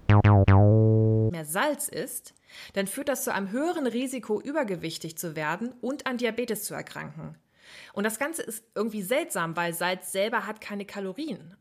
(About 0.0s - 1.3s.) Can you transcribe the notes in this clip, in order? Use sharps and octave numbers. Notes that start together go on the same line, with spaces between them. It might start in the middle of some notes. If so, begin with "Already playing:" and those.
G#2
G#2
G2
G2
G#2
A2